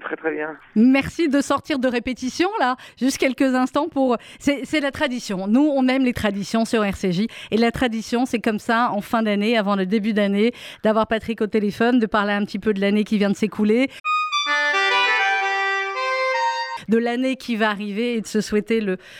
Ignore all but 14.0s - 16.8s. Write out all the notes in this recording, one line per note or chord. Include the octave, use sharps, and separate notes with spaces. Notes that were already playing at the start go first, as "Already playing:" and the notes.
D#6
D6
D4
G4
B4
A4
G5
G4
C5
A#5